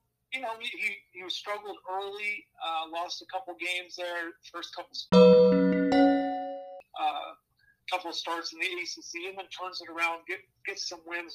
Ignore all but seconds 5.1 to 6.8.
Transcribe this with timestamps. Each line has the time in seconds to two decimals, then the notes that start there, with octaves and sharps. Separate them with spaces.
5.12 F#3 B4 D#5
5.33 F#3
5.52 C#4
5.72 C#4
5.92 C#4 C#5 F#5